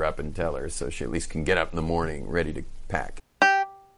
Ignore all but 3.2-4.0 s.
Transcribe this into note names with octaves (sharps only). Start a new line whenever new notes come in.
G4